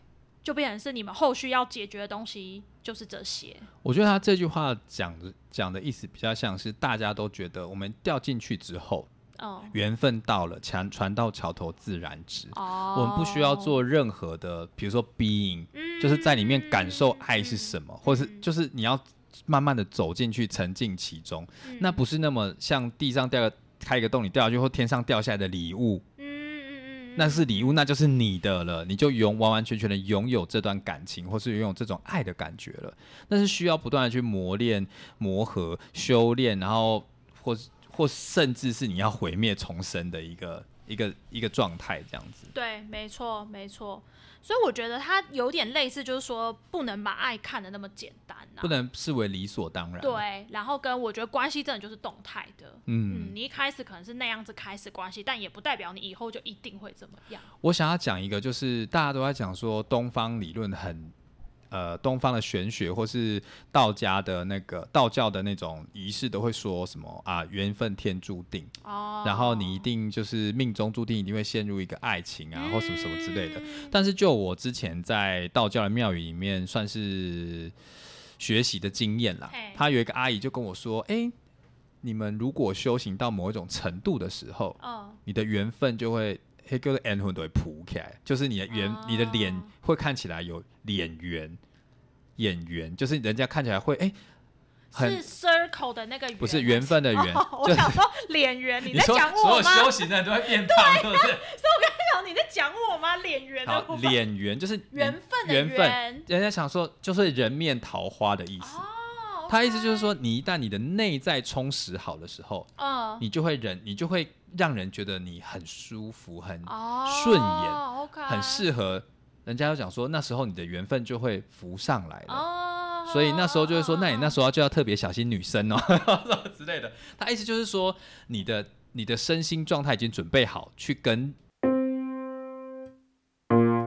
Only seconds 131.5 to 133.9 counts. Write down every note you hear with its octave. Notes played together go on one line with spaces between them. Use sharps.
C4
A#2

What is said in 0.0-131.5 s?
就变成是你们后续要解决的东西就是这些。我觉得他这句话讲的讲的意思比较像是大家都觉得我们掉进去之后，嗯，缘分到了，船船到桥头自然直。哦，我们不需要做任何的，比如说 being，、就是在里面感受爱是什么，或是就是你要慢慢的走进去，沉浸其中。那不是那么像地上掉个开一个洞，你掉下去或天上掉下来的礼物，那是礼物，那就是你的了，你就拥完完全全的拥有这段感情，或是拥有这种爱的感觉了。那是需要不断的去磨练、磨合、修炼，然后或是或甚至是你要毁灭重生的一个一个一个状态，这样子。对，没错，没错。所以我觉得它有点类似，就是说不能把爱看得那么简单呐、不能视为理所当然。，对，然后跟我觉得关系真的就是动态的。嗯，嗯，你一开始可能是那样子开始关系，但也不代表你以后就一定会怎么样。我想要讲一个，就是大家都在讲说东方理论很。呃，东方的玄学或是道家的那个道教的那种仪式，都会说什么啊，缘分天注定，哦，然后你一定就是命中注定一定会陷入一个爱情啊，或什么什么之类的。嗯但是就我之前在道教的庙宇里面算是学习的经验啦，他有一个阿姨就跟我说：“哎、你们如果修行到某一种程度的时候，哦，你的缘分就会。”黑哥的 N 魂都会扑起来，就是你的圆，哦你的脸会看起来有脸圆，眼圆，就是人家看起来会哎、很是 circle 的那个圆，不是缘分的缘，哦我就是想说脸圆，你在讲我吗所有？修行的人都会变胖，是不是？你在讲我吗？脸圆的脸圆就是缘分的缘分，人家想说就是人面桃花的意思。哦，他意思就是说，你一旦你的内在充实好的时候，嗯，你就会人，你就会让人觉得你很舒服，很哦，顺眼很适合。人家就讲说，那时候你的缘分就会浮上来了。哦，所以那时候就会说，那你那时候就要特别小心女生哦，之类的。他意思就是说，你的你的身心状态已经准备好去跟